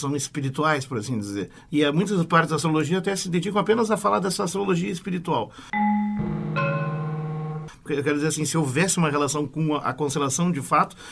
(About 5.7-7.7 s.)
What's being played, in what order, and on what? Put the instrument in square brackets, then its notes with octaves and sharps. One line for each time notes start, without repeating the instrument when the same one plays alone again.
[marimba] G#3
[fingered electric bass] D#3 F3
[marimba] C#3 C6 F#6